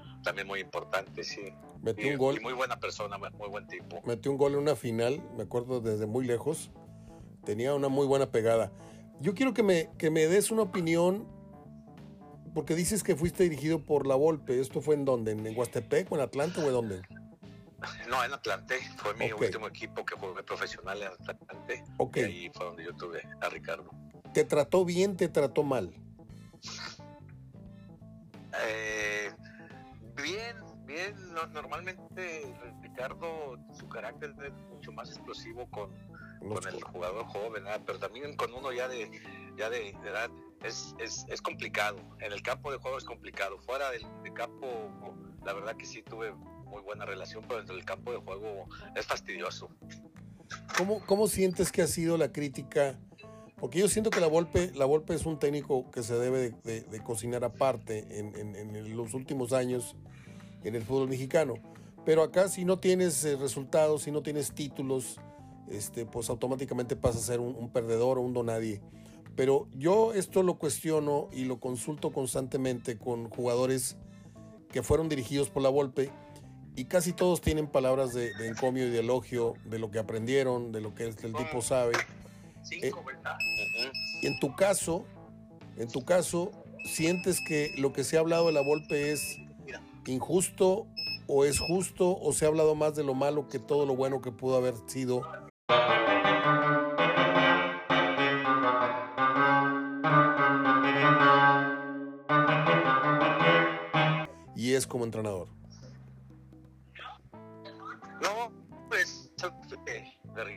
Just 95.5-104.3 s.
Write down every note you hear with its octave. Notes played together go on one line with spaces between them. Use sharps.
A#2 A#3
A2 A3
G2 G3
G2 G3
D3
D3
E2 E3
F2 F3
F2 F3
F2 F3
C#3
C3
B2
A#2
C3
C#3
D#3
D3
C#3
C3
C#3
C#3
D3
C#3
D3
D#2 D#3
E2 E3
C3
D3
D#2 D#3
E2 E3
D#2 D#3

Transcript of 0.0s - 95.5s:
también muy importante, sí. Metió un gol. Y muy buena persona, muy buen tipo. Metió un gol en una final, me acuerdo desde muy lejos. Tenía una muy buena pegada. Yo quiero que me, que me des una opinión, porque dices que fuiste dirigido por La Volpe. ¿Esto fue en dónde? ¿En Huastepec o en Atlanta o en dónde? No, en Atlante. Fue mi último equipo que jugué profesional en Atlante. Ok. Y ahí fue donde yo tuve a Ricardo. ¿Te trató bien, te trató mal? Eh, bien, bien. normalmente Ricardo, su carácter es mucho más explosivo con, con el jugador joven, pero también con uno ya de, ya de, edad. Es, es, es, complicado. En el campo de juego es complicado. Fuera del campo, la verdad que sí tuve muy buena relación, pero dentro del campo de juego es fastidioso. ¿Cómo, cómo sientes que ha sido la crítica? Porque yo siento que la Volpe, la Volpe es un técnico que se debe de, cocinar aparte en, los últimos años en el fútbol mexicano. Pero acá si no tienes eh, resultados, si no tienes títulos, este, pues automáticamente pasas a ser un, perdedor o un donadie. Pero yo esto lo cuestiono y lo consulto constantemente con jugadores que fueron dirigidos por la Volpe y casi todos tienen palabras de, encomio y de elogio de lo que aprendieron, de lo que el, tipo sabe. Cinco, ¿verdad? Y en tu caso, en tu caso, ¿sientes que lo que se ha hablado de la Volpe es injusto o es justo o se ha hablado más de lo malo que todo lo bueno que pudo haber sido